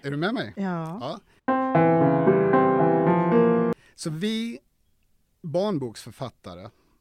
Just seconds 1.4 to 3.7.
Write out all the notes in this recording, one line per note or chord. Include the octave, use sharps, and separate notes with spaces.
C4
E3
C#3
G3
C4
E3
F3
A#3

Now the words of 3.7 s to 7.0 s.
Så vi barnboksförfattare